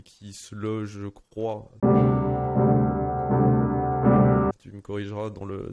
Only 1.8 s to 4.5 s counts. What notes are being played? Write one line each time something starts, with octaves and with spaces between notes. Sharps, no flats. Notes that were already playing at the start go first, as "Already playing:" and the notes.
D2 C3 G3
D2 C3 G3
D2 C3 G3
D2 C3 G3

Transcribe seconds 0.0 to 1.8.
qui se loge, je crois,